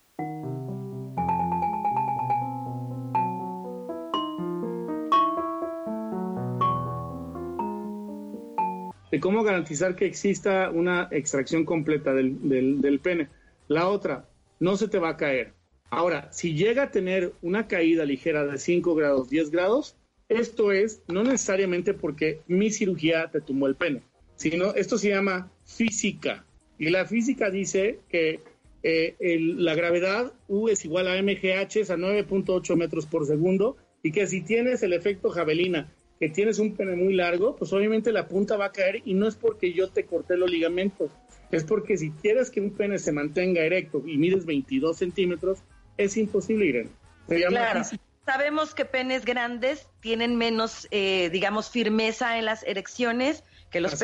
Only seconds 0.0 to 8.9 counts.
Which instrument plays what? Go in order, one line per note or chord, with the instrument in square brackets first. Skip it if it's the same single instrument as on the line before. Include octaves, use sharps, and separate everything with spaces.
[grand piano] D#3 [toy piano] F#5
[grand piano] C3
G3
C3
[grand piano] F2 [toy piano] G#5
[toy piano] A5
[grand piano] F3 [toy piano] G#5
[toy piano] A5
[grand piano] G#3 [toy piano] G#5
[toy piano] A5
G#5
[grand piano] C3
[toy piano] A5
G#5
[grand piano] B2 [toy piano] A5
[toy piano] G#5
[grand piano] C4
B2
C4
[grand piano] F#3 [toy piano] A5
[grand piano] F#3
B3
E4
[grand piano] D#4 [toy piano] C6
[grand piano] F3
A#3
D#4
[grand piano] E4 [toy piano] C#6
[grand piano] E4
E4
A3
F#3
B2
[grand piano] E2 [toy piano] C#6
[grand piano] E2
C4
F4
[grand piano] G#3 [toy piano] A#5
[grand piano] G#3
D4
A#3
[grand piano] F#3 [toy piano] A5